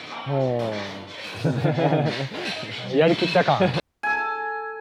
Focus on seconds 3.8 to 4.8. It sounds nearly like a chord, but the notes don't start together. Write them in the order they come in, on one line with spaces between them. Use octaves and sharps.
G#5 A4 A5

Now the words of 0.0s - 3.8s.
もやりきった感